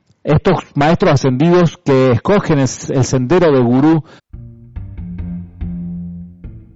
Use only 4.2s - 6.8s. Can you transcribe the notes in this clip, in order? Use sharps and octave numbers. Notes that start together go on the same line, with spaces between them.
A#2
G2
F2
F2
F2
A2